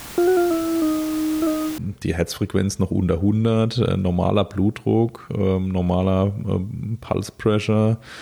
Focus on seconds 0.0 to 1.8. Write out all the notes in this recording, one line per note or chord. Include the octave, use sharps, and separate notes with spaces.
F4
F#4
F4
E4
D#4
E4
D#4